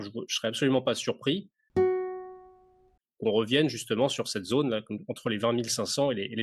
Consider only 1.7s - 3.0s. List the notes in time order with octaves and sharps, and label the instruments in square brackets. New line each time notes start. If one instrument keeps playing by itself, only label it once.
[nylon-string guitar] F#4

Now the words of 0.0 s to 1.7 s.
Je, je serais absolument pas surpris